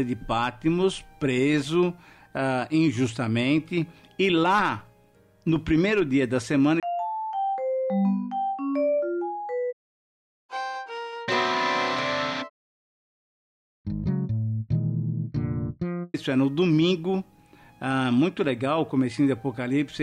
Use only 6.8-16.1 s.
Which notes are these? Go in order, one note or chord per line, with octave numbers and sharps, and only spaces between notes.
F5
A5
G5
C5
G3
B3
G5
C#4
D5
F4
G#5
B4
C5 G5
A#4
F#3 B3 C4 D4 E5 C6
D3
G#1 G#2
C#3 F#3 G#3
A2
A#2 D#3 E3 G#3
F1 A#2 D3
F3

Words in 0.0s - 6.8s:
de Pátimos, preso uh, injustamente, e lá, no primeiro dia da semana,